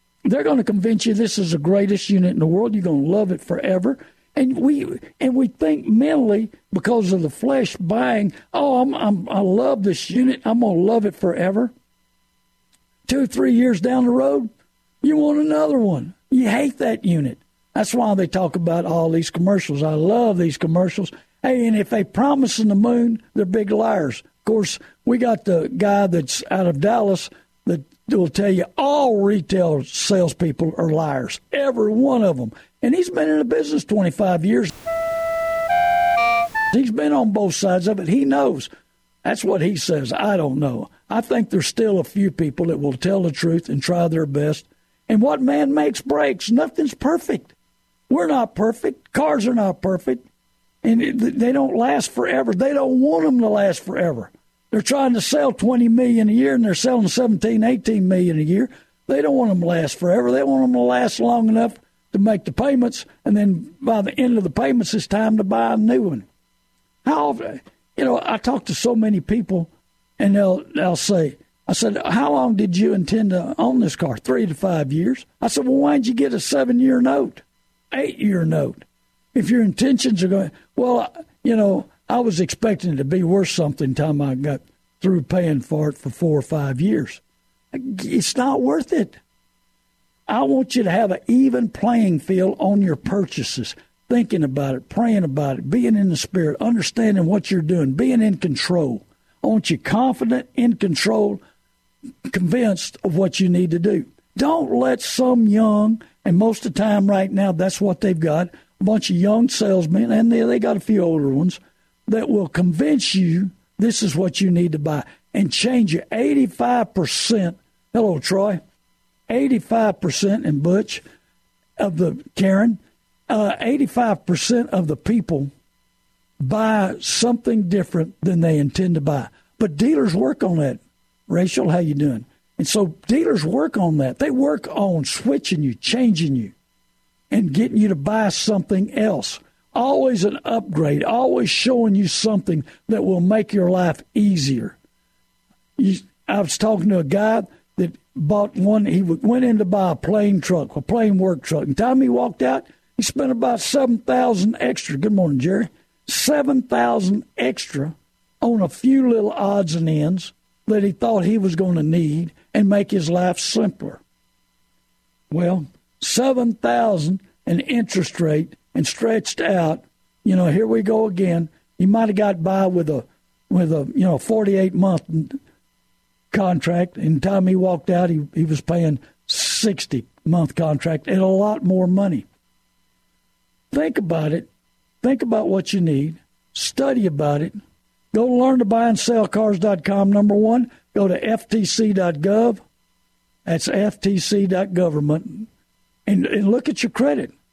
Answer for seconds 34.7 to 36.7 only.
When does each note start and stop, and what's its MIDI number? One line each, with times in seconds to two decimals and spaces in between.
34.87 35.67 76
35.69 36.44 77
35.69 36.14 79
36.17 36.41 86
36.55 36.71 81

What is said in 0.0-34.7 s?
They're going to convince you this is the greatest unit in the world. You're going to love it forever. And we and we think mentally because of the flesh buying. Oh, I'm, I'm I love this unit. I'm going to love it forever. Two three years down the road, you want another one. You hate that unit. That's why they talk about all these commercials. I love these commercials. Hey, and if they promise in the moon, they're big liars. Of course, we got the guy that's out of Dallas that will tell you all retail salespeople are liars, every one of them. And he's been in the business 25 years.